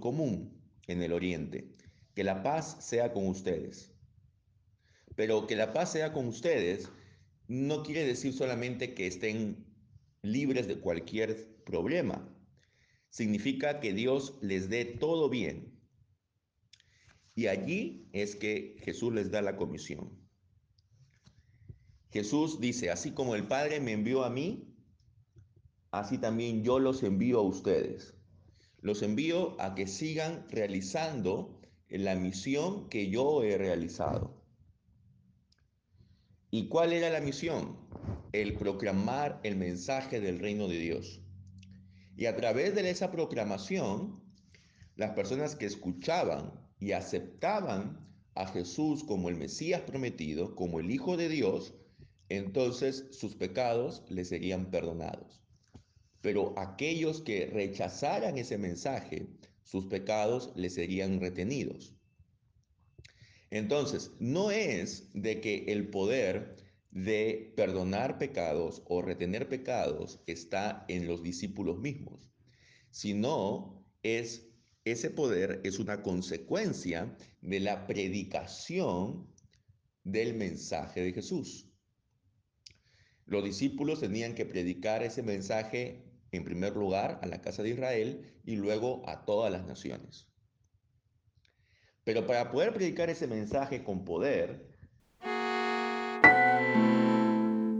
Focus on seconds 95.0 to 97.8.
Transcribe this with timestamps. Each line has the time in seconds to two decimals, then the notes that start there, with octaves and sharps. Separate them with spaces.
95.23 A#3 F#4 G#4
96.24 B2 C4 A4 F#5 B6
96.74 A3 E4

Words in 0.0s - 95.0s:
común en el Oriente. Que la paz sea con ustedes. Pero que la paz sea con ustedes no quiere decir solamente que estén libres de cualquier problema. Significa que Dios les dé todo bien. Y allí es que Jesús les da la comisión. Jesús dice, así como el Padre me envió a mí, así también yo los envío a ustedes. Los envío a que sigan realizando la misión que yo he realizado. ¿Y cuál era la misión? El proclamar el mensaje del reino de Dios. Y a través de esa proclamación, las personas que escuchaban y aceptaban a Jesús como el Mesías prometido, como el Hijo de Dios, entonces sus pecados les serían perdonados. Pero aquellos que rechazaran ese mensaje, sus pecados les serían retenidos. Entonces, no es de que el poder de perdonar pecados o retener pecados está en los discípulos mismos, sino es ese poder es una consecuencia de la predicación del mensaje de Jesús. Los discípulos tenían que predicar ese mensaje en primer lugar a la casa de Israel y luego a todas las naciones. Pero para poder predicar ese mensaje con poder,